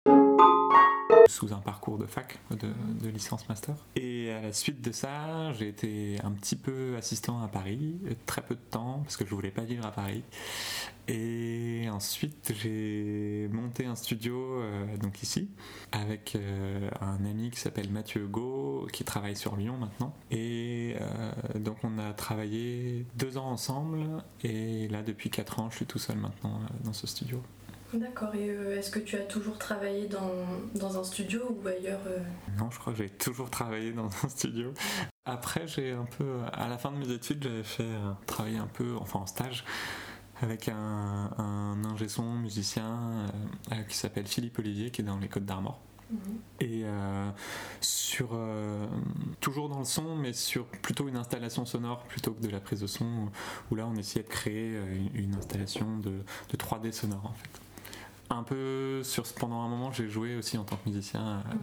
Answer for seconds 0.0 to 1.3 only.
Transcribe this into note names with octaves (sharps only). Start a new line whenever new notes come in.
C#4 G#4
F#4 A5 D#6
A#5 C#6
A4 A#4 E5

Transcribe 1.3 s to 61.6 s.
sous un parcours de fac, de, de licence master. Et à la suite de ça, j'ai été un petit peu assistant à Paris, très peu de temps, parce que je voulais pas vivre à Paris. Et ensuite, j'ai monté un studio, euh, donc ici, avec euh, un ami qui s'appelle Mathieu Hugo, qui travaille sur Lyon maintenant. Et euh, donc, on a travaillé deux ans ensemble, et là, depuis quatre ans, je suis tout seul maintenant dans ce studio. D'accord. Et euh, est-ce que tu as toujours travaillé dans, dans un studio ou ailleurs euh Non, je crois que j'ai toujours travaillé dans un studio. Après, j'ai un peu, à la fin de mes études, j'avais fait euh, travailler un peu, enfin en stage, avec un, un ingé son musicien qui s'appelle Philippe Olivier, qui est dans les Côtes d'Armor. Et euh, sur euh, toujours dans le son, mais sur plutôt une installation sonore plutôt que de la prise de son, où, là on essayait de créer euh, une, une installation de, de 3D sonore en fait. Un peu sur pendant un moment j'ai joué aussi en tant que musicien, euh,